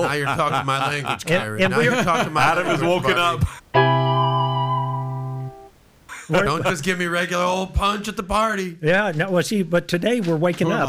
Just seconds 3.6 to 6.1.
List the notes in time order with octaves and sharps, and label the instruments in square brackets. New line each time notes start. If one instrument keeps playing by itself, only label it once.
[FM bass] C3 [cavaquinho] E4 G4 G#5 [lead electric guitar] B5